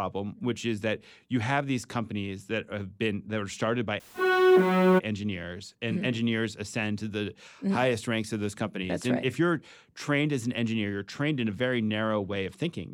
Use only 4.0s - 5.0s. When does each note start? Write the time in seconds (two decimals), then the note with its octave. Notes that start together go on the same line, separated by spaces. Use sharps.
4.18 F#4
4.62 F#3